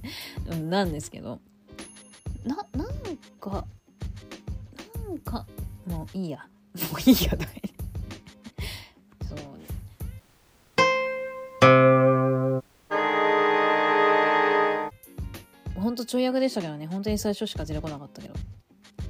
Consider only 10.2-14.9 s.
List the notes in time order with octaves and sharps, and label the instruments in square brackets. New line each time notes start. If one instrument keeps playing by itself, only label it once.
[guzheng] C5
C3
[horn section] D3 D#3 G#3 G#4 D#5 A5